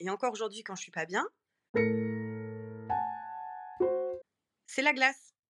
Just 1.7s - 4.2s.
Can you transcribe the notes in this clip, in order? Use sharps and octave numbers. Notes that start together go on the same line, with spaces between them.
A2 A4 A#4 A#6 C#7
F#5 G#5 A5
F#4 C5